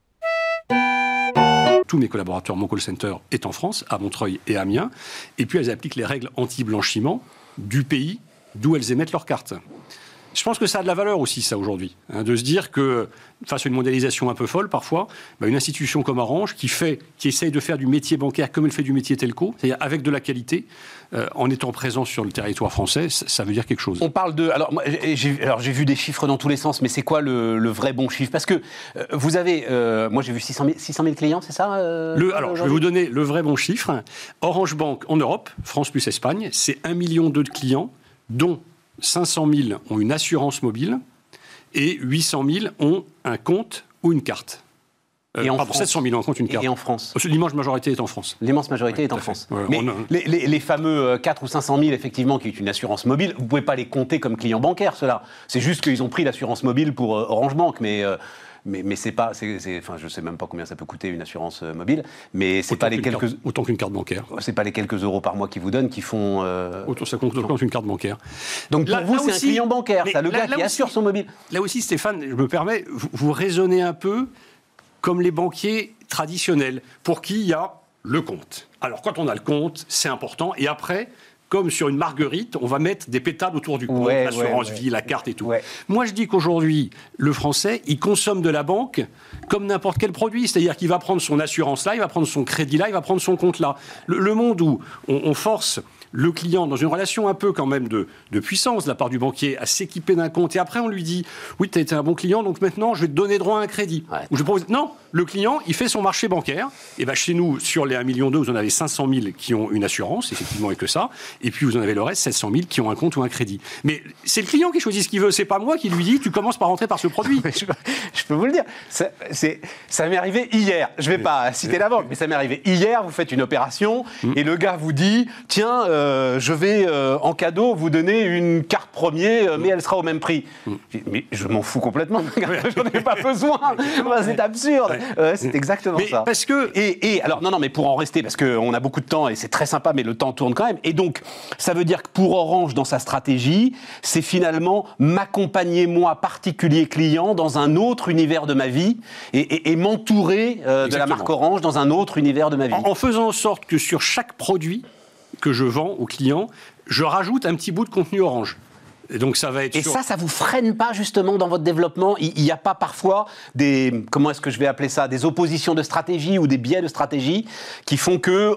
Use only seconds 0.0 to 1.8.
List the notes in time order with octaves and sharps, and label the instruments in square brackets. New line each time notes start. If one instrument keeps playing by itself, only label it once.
[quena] E5
[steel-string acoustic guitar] B3 [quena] G5
[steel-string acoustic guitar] D#2 A5 [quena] F#5
[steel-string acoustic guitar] F#4 D#5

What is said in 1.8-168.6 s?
tous mes collaborateurs, mon call center est en France, à Montreuil et à Amiens, et puis elles appliquent les règles anti-blanchiment du pays d'où elles émettent leurs cartes. Je pense que ça a de la valeur aussi, ça, aujourd'hui, hein, de se dire que, face à une mondialisation un peu folle parfois, bah, une institution comme Orange, qui, fait, qui essaye de faire du métier bancaire comme elle fait du métier telco, c'est-à-dire avec de la qualité, euh, en étant présent sur le territoire français, ça veut dire quelque chose. On parle de... Alors, j'ai vu des chiffres dans tous les sens, mais c'est quoi le, vrai bon chiffre? Parce que euh, vous avez... Euh, moi, j'ai vu 600 000, clients, c'est ça le, Alors, je vais vous donner le vrai bon chiffre. Orange Bank en Europe, France plus Espagne, c'est 1,2 million de clients, dont 500 000 ont une assurance mobile et 800 000 ont un compte ou une carte. Euh, et en France, 700 000 ont un compte, une carte. Et en France L'immense majorité est en France. L'immense majorité est en France. Mais les, fameux 4 euh, ou 500 000, effectivement, qui est une assurance mobile, vous ne pouvez pas les compter comme clients bancaires, cela. C'est juste qu'ils ont pris l'assurance mobile pour euh, Orange Bank, mais mais, mais c'est pas, c'est, enfin, je sais même pas combien ça peut coûter une assurance euh, mobile, mais c'est pas les quelques autant qu'une carte bancaire. C'est pas les quelques euros par mois qu'ils vous donnent qui font. Euh... Autant ça compte autant qu'une carte bancaire. Donc pour vous, c'est un client bancaire, ça, le gars qui assure son mobile. Là aussi, Stéphane, je me permets, vous, vous raisonnez un peu comme les banquiers traditionnels, pour qui il y a le compte. Alors quand on a le compte, c'est important, et après comme sur une marguerite, on va mettre des pétales autour du cou, l'assurance vie, la carte et tout. Moi, je dis qu'aujourd'hui, le Français, il consomme de la banque comme n'importe quel produit. C'est-à-dire qu'il va prendre son assurance là, il va prendre son crédit là, il va prendre son compte là. Le, monde où on force le client dans une relation un peu quand même de, puissance de la part du banquier à s'équiper d'un compte. Et après on lui dit oui tu as été un bon client donc maintenant je vais te donner droit à un crédit. Ou je propose non le client il fait son marché bancaire. Et ben chez nous sur les 1 million vous en avez 500 000 qui ont une assurance effectivement et que ça. Et puis vous en avez le reste 700 000 qui ont un compte ou un crédit. Mais c'est le client qui choisit ce qu'il veut. C'est pas moi qui lui dis tu commences par rentrer par ce produit. Je, peux vous le dire. Ça, ça m'est arrivé hier. Je vais pas citer la banque mais ça m'est arrivé hier. Vous faites une opération mm. et le gars vous dit tiens euh, euh, je vais euh, en cadeau vous donner une carte premier, euh, mais elle sera au même prix. Mm. Mais je m'en fous complètement, j'en ai pas besoin. c'est absurde. c'est exactement ça. Parce que et, et, alors non non mais pour en rester parce qu'on a beaucoup de temps et c'est très sympa, mais le temps tourne quand même. Et donc ça veut dire que pour Orange dans sa stratégie, c'est finalement m'accompagner moi particulier client dans un autre univers de ma vie et, m'entourer de la marque Orange dans un autre univers de ma vie. en faisant en sorte que sur chaque produit que je vends aux clients, je rajoute un petit bout de contenu orange. Et donc ça va être. Et ça, ça vous freine pas justement dans votre développement? Il n'y a pas parfois des comment est-ce que je vais appeler ça? Des oppositions de stratégie ou des biais de stratégie qui font que